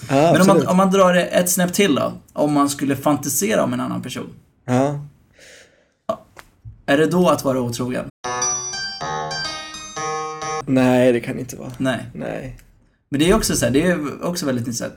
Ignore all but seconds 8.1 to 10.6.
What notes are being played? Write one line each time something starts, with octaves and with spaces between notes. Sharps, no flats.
B2
D6
G5
D#2
G5
D#4
D#6
D#3
D#3